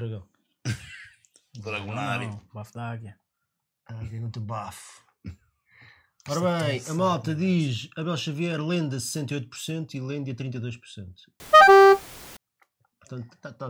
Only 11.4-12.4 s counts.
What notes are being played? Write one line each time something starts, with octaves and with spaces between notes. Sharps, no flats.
D#5
G5
G4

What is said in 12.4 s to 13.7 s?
Portanto, está tá